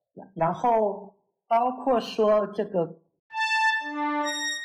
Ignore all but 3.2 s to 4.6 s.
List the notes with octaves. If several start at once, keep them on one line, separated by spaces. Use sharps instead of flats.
A5
D4
A#6